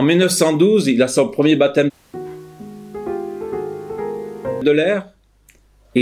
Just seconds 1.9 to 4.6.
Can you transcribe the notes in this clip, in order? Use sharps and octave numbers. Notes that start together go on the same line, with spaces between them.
D#3 F#4
G#3
G#4
G#3 F4 G4
A4
D#3 F#4 G#4
A4
G#3 G#4 A#4
C3 A#4 C5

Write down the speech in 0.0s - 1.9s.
1912, il a son premier baptême